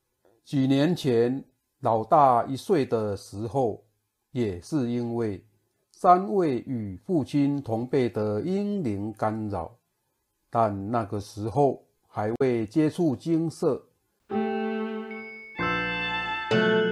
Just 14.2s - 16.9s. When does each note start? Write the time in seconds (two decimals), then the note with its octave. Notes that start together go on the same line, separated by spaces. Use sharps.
14.31 A3 G4
15.11 C#7
15.59 A#1 B4 A5 C6 E6 G6 C7
16.51 B2 F3 F#3 A3 E6 F#6 F#7